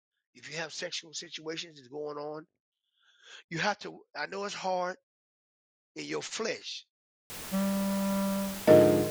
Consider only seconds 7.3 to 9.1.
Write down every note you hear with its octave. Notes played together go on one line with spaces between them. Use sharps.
G3
G#2 D3 F3 A#4 D#5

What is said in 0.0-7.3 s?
if you have sexual situations that's going on, you have to, I know it's hard in your flesh,